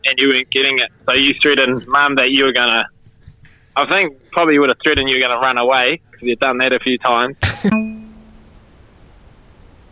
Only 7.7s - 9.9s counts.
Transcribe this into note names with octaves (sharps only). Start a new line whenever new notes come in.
A3 D#7